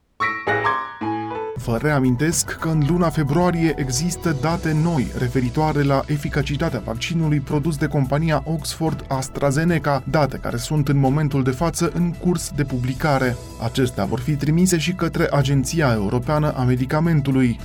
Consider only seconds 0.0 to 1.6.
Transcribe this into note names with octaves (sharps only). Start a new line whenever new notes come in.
C#6 E6 A#6 B6 D7
A1 G#4 F5 F#6 A#6
A#5 C6 D6 G#6
A2 G#5
A4 B4